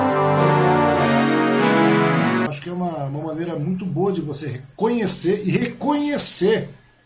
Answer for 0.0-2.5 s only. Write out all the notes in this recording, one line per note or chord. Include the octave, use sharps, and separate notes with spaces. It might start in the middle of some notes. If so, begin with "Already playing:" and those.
Already playing: G2 D3 G3 C4
F2 D3 F#3 A#3 D4
C#3 F#3 A#3 D#4
C#3 E3 G#3 B3 E4
A#2 F#3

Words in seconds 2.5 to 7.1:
Acho que é uma, uma maneira muito boa de você reconhecer e reconhecer